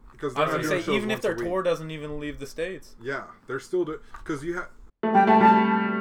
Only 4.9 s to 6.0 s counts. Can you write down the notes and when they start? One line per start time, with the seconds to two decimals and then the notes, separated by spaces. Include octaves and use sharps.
5.03 A3
5.14 G3 G5
5.27 A3 A5
5.41 G3 A5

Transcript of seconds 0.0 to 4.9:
Because I was gonna say even if their tour doesn't even leave the states. Yeah, they're still do because you have